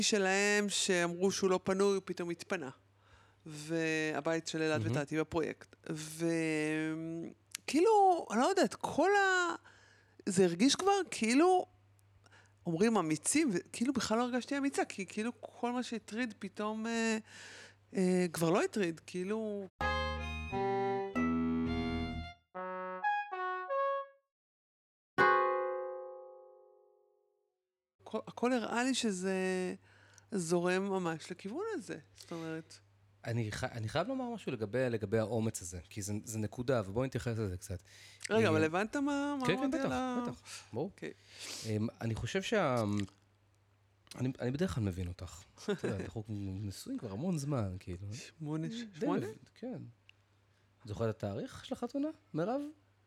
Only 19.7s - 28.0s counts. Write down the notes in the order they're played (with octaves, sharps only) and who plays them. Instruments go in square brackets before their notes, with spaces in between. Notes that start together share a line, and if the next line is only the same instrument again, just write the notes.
[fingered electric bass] D#2 [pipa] G#4 [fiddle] C5
[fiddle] F4 D#6
[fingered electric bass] B2 G#3 [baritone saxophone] G3 [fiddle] B4
[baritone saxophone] E2 [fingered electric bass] B3 [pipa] E5
[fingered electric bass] D#1 A#2 [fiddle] F5
[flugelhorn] F#3
G#5
F#4
C#5
[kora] F#4 G#4 B4 C5